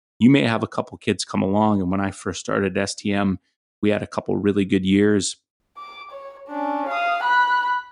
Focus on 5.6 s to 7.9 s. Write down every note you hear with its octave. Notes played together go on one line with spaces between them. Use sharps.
D6
C#5
C#4 D4
F5 D#6
B5 F#6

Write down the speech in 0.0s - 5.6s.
you may have a couple kids come along. And when I first started STM, we had a couple really good years.